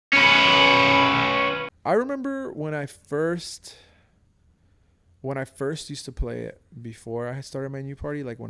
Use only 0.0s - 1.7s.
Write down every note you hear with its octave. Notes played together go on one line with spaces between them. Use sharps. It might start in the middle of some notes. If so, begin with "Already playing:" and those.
C#4 B4